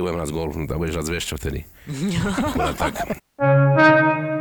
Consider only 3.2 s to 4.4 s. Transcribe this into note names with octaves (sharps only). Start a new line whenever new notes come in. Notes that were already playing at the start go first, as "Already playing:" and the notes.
C#3 C#4
D#3 D#4